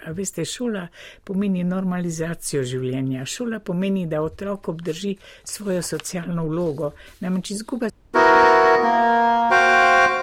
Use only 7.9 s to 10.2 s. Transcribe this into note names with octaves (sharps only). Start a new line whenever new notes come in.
B3 E4 F#4 A#4
A#3
F#4 C5 F5 G5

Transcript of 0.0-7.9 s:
A veste, šola pomeni normalizacijo življenja. Šola pomeni, da otrok obdrži svojo socialno vlogo. Namreč izguba